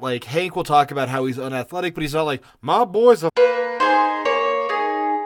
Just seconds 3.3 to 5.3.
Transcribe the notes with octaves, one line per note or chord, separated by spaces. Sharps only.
A#3 B4
D#4 G#4 C5
A#3 C#5
D#4 G#4